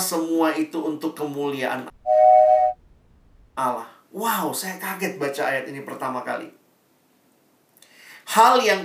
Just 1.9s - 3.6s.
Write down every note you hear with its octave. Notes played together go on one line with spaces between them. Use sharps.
D#5 F#5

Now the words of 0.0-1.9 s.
semua itu untuk kemuliaan